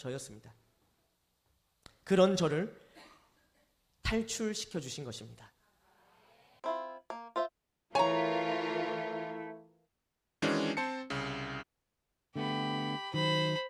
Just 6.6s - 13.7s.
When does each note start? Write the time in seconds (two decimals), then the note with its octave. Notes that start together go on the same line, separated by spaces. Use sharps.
6.64 C4 E4 F4
7.10 A#3
7.36 F4 C5 E5
7.95 E3 A3 E4 F4 A#4 C#5 G#5 A#5
10.42 D#3 E3 G#3 C#4 D4 F#4
10.77 C4 C5 A5 C#7
11.10 C2 C#3
12.36 D3 A3 B3 G4 B5
13.14 D#3 F#3 C5 B5